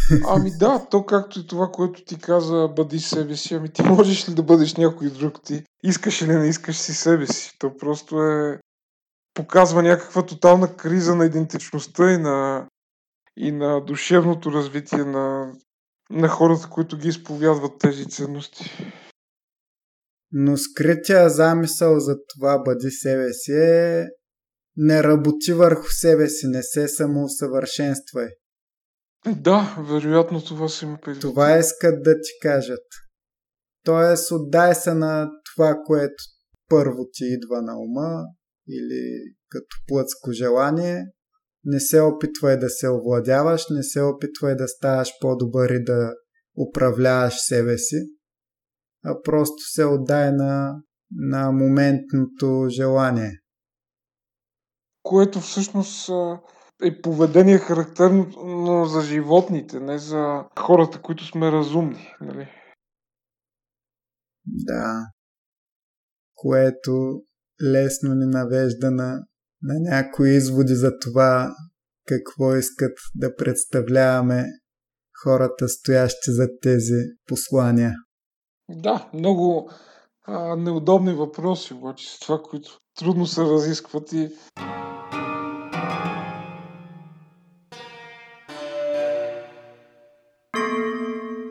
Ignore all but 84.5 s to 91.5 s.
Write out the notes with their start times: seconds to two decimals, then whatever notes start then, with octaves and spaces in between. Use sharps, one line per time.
84.57 A#3 C#4 A4
85.12 D4 A4 A#4 D5 D#5
85.72 D#3 F3 F#4 A#4 D5
85.90 G#4 G#5 A5
86.05 A4
87.72 A#3
88.49 D3 D4 E4
88.94 A#2
90.54 A#3 B3 A4 C#6 A#6 D7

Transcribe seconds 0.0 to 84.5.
Ами да, то както и това, което ти каза, бъди себе си. Ами ти можеш ли да бъдеш някой друг? Ти искаш или не искаш си себе си? То просто е... Показва някаква тотална криза на идентичността и на, и на душевното развитие на, на хората, които ги изповядват тези ценности. Но скрития замисъл за това бъди себе си е не работи върху себе си, не се самоусъвършенствай. Да, вероятно това си има предвид. Това искат да ти кажат. Тоест, отдай се на това, което първо ти идва на ума или като плътско желание. Не се опитвай да се овладяваш, не се опитвай да ставаш по-добър и да управляваш себе си, а просто се отдай на, на моментното желание което всъщност е поведение характерно за животните, не за хората, които сме разумни. Нали? Да. Което лесно ни навежда на, на някои изводи за това какво искат да представляваме хората, стоящи за тези послания. Да, много а, неудобни въпроси, обаче с това, които трудно се разискват и